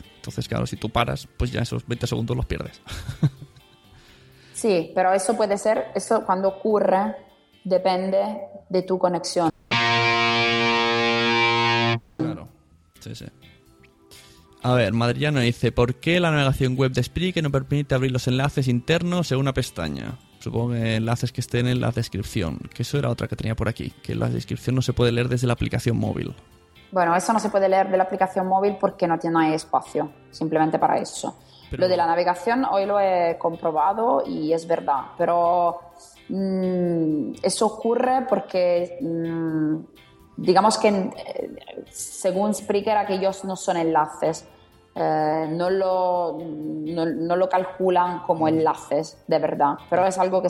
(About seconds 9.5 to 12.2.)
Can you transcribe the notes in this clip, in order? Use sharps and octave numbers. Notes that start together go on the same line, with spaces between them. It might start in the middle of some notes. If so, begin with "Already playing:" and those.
A#2 A#3